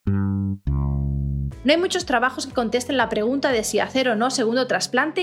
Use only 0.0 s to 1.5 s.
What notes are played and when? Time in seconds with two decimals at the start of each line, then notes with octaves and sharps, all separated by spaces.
0.07 G2
0.67 C#2